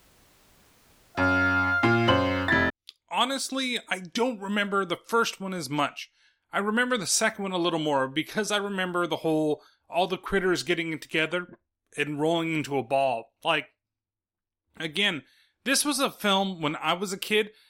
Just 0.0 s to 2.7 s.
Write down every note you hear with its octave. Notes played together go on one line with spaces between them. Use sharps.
F#2 F5
A#2 F4 C7
F#2 C5 F#7
F1 E4 A6